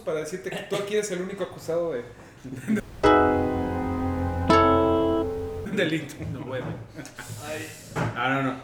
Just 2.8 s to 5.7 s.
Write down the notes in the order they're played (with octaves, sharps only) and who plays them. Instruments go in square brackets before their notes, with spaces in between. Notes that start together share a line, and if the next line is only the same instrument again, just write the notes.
[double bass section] F1 F#2 C4 [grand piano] D#4 G#4 B4 [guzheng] F#4 E5
[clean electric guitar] E4 [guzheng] A4 C#5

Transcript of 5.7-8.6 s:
un delito. No, bueno. Ah, no, no,